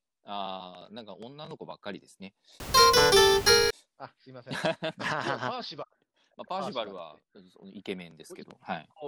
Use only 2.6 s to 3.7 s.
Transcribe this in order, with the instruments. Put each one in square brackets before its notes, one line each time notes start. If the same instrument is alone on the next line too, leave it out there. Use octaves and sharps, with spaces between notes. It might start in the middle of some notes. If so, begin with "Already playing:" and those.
[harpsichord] A#4 C5
D3 B4
G4 A4
G#4 A#4